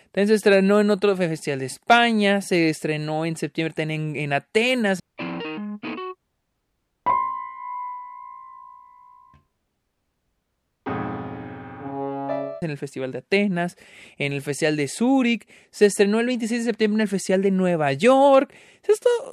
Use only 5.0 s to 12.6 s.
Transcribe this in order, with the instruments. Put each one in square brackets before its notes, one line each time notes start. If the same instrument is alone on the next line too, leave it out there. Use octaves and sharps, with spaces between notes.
[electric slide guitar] F3 C4 E4 D5
D#4 A#4
G#3
A#3 B3 D#4 E4 G#4 A4
F#4
[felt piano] B5 C6
[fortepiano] B1 F2 G#2
[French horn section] C#3
[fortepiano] D5 E5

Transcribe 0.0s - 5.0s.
También se estrenó en otro festival de España, se estrenó en septiembre también en, Atenas,